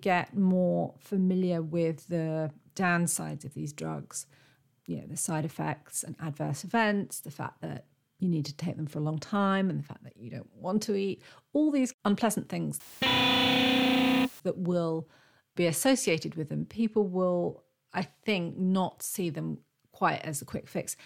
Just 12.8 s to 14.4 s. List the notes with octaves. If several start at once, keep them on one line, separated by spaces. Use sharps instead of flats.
C4 B4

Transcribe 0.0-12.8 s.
get more familiar with the downsides of these drugs, you know, the side effects and adverse events, the fact that you need to take them for a long time, and the fact that you don't want to eat, all these unpleasant things